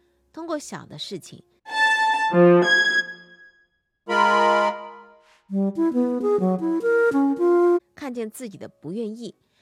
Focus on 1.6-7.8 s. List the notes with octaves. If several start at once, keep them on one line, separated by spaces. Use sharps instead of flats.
A5
F3
G#6
G#3 F4 A#4 B5
G3
E4
B3
G#4
F#3
E4
A#4
C#4
F4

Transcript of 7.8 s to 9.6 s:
看见自己的不愿意，